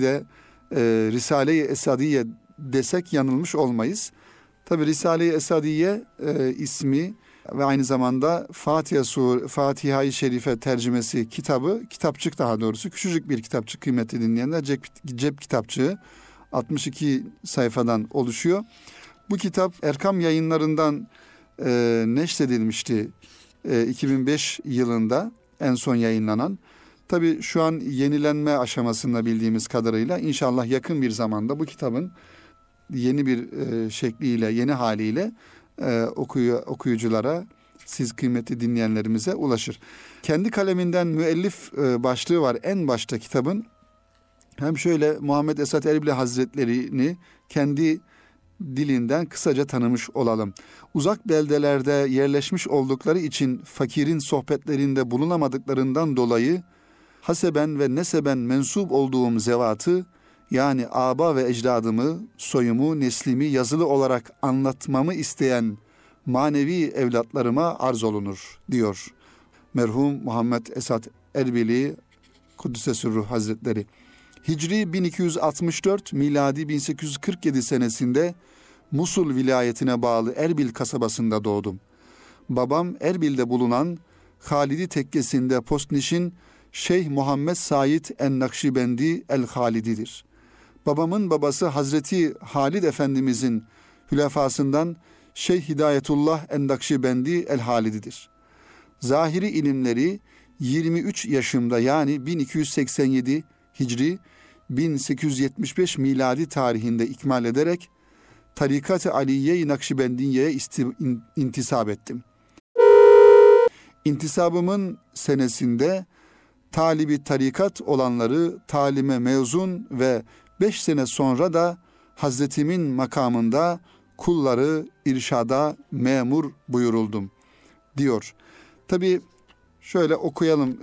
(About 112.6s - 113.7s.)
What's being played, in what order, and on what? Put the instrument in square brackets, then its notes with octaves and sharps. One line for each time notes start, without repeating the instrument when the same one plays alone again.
[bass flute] G#4 [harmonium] A#4 B4